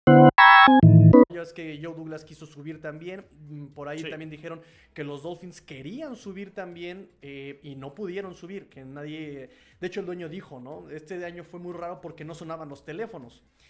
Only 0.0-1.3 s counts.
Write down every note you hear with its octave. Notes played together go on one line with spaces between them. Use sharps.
D3 B3 E4 C5 F#5
G5 A#5 B5 C#6 E6 G#6
C4 G#5
A2 D#3 E3
B3 C#4 D#4 B4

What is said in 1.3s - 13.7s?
Ya ves que Joe Douglas quiso subir también, mm, por ahí Sí. también dijeron que los Dolphins querían subir también eh, y no pudieron subir, que nadie, de hecho el dueño dijo, ¿no? Este año fue muy raro porque no sonaban los teléfonos.